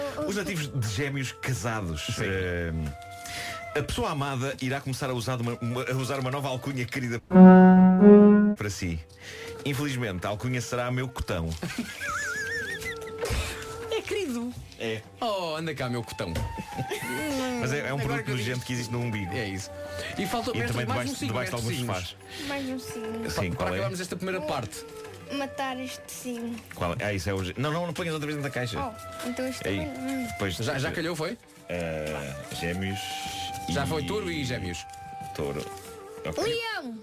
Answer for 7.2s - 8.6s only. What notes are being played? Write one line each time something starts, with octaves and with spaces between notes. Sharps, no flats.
F#3
G#3